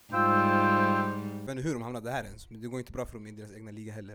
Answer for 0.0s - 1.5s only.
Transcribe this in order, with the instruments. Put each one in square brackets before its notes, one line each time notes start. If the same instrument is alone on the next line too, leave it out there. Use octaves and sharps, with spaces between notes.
[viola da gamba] G#2 G3 [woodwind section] F4 G5 E6 [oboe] C5